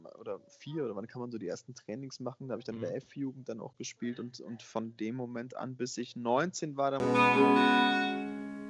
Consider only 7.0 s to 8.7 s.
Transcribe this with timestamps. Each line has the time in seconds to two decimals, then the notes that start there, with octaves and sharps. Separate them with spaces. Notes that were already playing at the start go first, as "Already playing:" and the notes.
Already playing: B2 G#3 C#4
7.15 B3
7.35 G#3 B3 C#4
7.56 F#4